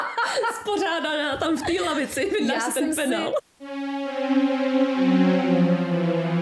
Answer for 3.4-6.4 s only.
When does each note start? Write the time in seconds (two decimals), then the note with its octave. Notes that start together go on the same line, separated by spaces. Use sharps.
3.59 C#4
4.03 C4
4.49 C4
4.93 F#3
5.39 F3
5.84 E3